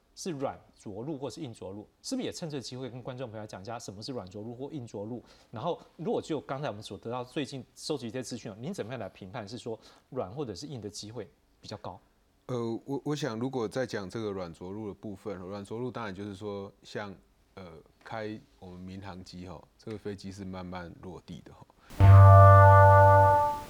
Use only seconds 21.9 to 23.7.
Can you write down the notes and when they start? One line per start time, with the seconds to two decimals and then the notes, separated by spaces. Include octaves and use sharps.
22.00 G2 D4